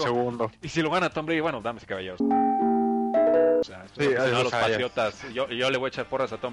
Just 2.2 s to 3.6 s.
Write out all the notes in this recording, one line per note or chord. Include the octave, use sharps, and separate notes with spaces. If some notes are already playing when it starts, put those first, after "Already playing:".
Already playing: A#3 C#4 G#4
G5
A#3 E4 G4
B3 D#4 G#4 E5
A#4
B4